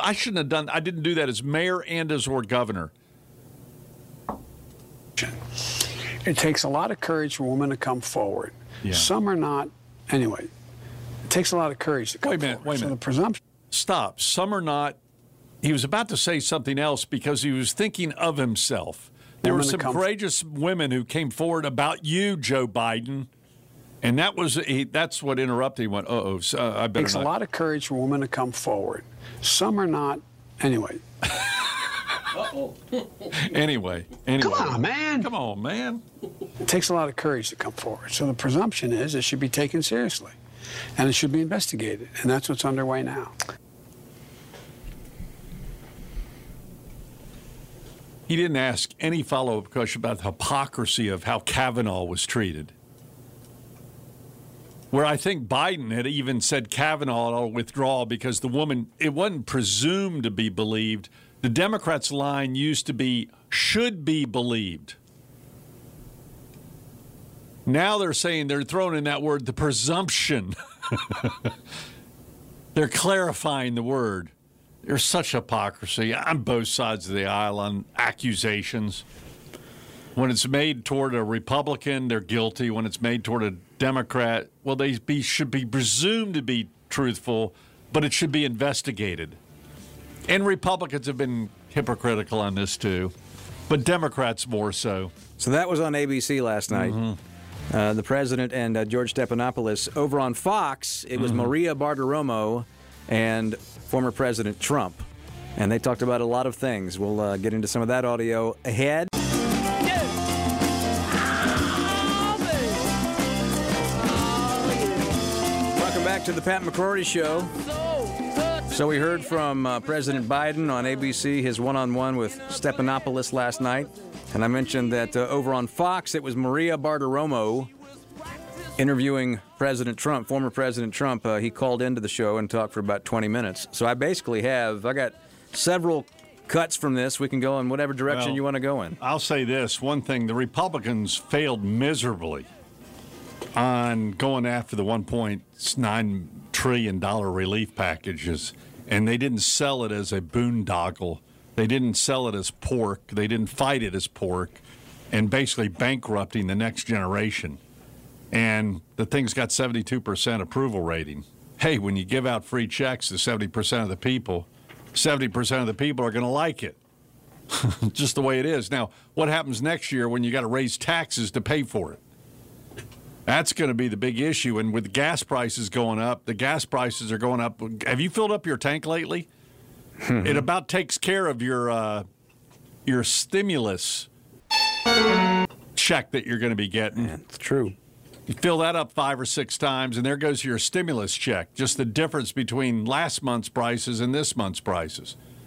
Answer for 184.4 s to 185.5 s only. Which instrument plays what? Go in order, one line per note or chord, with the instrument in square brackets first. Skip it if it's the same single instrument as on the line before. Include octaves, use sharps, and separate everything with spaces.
[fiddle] A5
[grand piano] A#3 [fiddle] F#5
[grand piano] A3
F#3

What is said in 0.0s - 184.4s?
I shouldn't have done. I didn't do that as mayor and as or governor. It takes a lot of courage for a woman to come forward. Yeah. Some are not. Anyway, it takes a lot of courage to come Wait a minute, forward. wait a So minute. the presumption. stop. Some are not. He was about to say something else because he was thinking of himself. There were some courageous women who came forward about you, Joe Biden, and that was he, that's what interrupted. He went, "Uh oh, so I better It takes a lot of courage for women to come forward. Some are not. Anyway, Anyway, anyway, Come on, man. come on, man. it takes a lot of courage to come forward. So the presumption is it should be taken seriously, and it should be investigated, and that's what's underway now. He didn't ask any follow up question about the hypocrisy of how Kavanaugh was treated. Where I think Biden had even said Kavanaugh will withdraw because the woman, it wasn't presumed to be believed. The Democrats' line used to be should be believed. Now they're saying they're throwing in that word, the presumption. they're clarifying the word. There's such hypocrisy on both sides of the aisle on accusations. When it's made toward a Republican, they're guilty. When it's made toward a Democrat, well, they be, should be presumed to be truthful, but it should be investigated. And Republicans have been hypocritical on this too, but Democrats more so. So that was on ABC last night. Mm-hmm. Uh, the president and uh, George Stephanopoulos. Over on Fox, it was Mm-hmm. Maria Bartiromo and former President Trump. And they talked about a lot of things. We'll uh, get into some of that audio ahead. Welcome back to the Pat McCrory Show. So we heard from uh, President Biden on ABC, his one-on-one with Stephanopoulos last night, and I mentioned that uh, over on Fox it was Maria Bartiromo interviewing President Trump, former President Trump. Uh, he called into the show and talked for about 20 minutes. So I basically have I got several cuts from this. We can go in whatever direction Well, you want to go in. I'll say this one thing the Republicans failed miserably on going after the $1.9 trillion relief packages, and they didn't sell it as a boondoggle. They didn't sell it as pork. They didn't fight it as pork, and basically bankrupting the next generation. And the thing's got 72% approval rating. Hey, when you give out free checks to 70% of the people, 70% of the people are going to like it just the way it is. Now, what happens next year when you got to raise taxes to pay for it? That's going to be the big issue. And with gas prices going up, the gas prices are going up. Have you filled up your tank lately? it about takes care of your uh, your stimulus